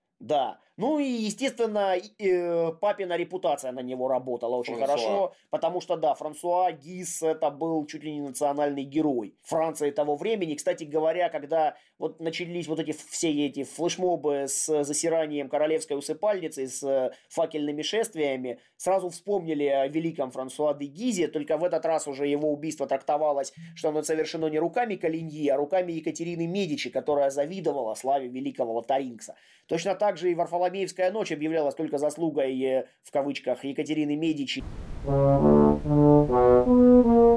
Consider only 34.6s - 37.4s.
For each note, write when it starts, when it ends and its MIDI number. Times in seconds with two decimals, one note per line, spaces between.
35.06 35.37 49
35.39 35.70 38
35.86 36.19 50
36.29 36.57 47
36.66 37.00 59
37.04 37.33 58